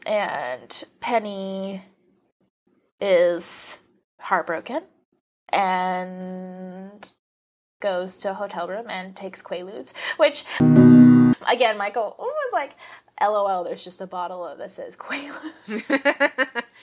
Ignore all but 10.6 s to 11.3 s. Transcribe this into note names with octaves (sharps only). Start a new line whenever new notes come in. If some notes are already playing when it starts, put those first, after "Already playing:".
Already playing: B2 D#3
B2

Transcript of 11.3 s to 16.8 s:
again michael was like lol there's just a bottle of that says quaaludes